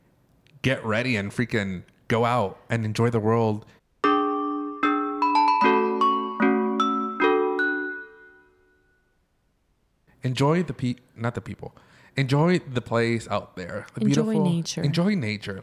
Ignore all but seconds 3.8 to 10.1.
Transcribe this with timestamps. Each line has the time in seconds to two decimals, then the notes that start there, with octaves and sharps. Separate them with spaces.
4.04 D4 G#4 D6
4.83 D4 G#4 E6
5.22 B5
5.35 A5
5.48 B5
5.61 A3 C#4 F#4 A4 B5
6.01 C#6
6.40 A3 C#4 F#4
6.80 E6
7.20 D4 F#4 A4
7.59 F#6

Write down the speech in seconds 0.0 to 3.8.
get ready and freaking go out and enjoy the world.